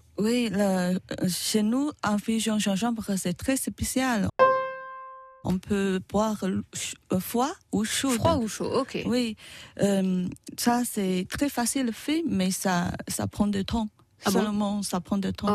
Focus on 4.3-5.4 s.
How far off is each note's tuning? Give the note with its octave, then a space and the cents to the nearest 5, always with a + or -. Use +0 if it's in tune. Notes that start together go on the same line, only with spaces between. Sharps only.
C5 +5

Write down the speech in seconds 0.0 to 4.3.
Oui, le- euh, chez nous, infusion gingembre, c'est très spécial.